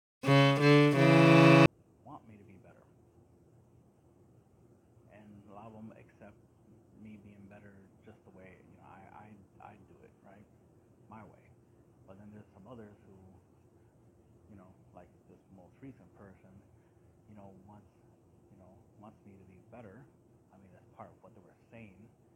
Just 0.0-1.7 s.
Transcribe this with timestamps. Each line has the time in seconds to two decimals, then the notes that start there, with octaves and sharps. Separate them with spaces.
0.25 C#3
0.60 D3
0.97 C#3 E3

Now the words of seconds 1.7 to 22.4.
want me to be better. And a lot of them accept me being better just the way you know I, I I do it right my way. But then there's some others who, you know, like this most recent person, you know, wants you know wants me to be better. I mean that's part of what they were saying